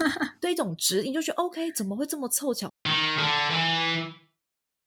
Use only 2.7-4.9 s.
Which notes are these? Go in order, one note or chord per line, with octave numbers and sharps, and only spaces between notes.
D#3
D3
E3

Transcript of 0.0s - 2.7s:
对一种指引，就觉得 OK，怎么会这么凑巧？